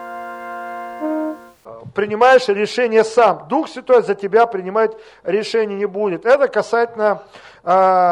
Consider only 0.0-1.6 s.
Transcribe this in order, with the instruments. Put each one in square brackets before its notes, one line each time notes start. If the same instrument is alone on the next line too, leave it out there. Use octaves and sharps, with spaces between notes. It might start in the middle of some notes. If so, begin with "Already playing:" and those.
Already playing: [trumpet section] A#3 F4 C5 F5
[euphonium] D#4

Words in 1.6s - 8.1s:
принимаешь решение сам. Дух Святой за тебя принимать решение не будет. Это касательно